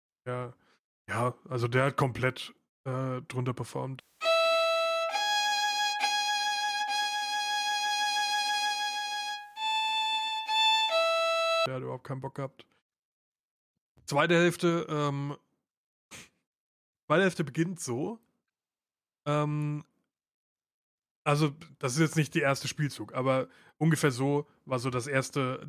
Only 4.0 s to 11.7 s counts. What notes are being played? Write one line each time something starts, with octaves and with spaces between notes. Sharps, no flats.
E5
G#5
G#5
G#5
A5
A5
E5